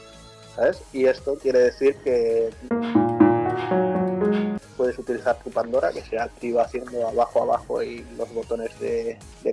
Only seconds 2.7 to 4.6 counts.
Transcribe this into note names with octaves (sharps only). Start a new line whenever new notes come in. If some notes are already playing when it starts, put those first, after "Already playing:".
A#3
A#2
A#2
F#4
F#3
F#3
G#3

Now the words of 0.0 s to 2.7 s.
¿sabes? Y esto quiere decir que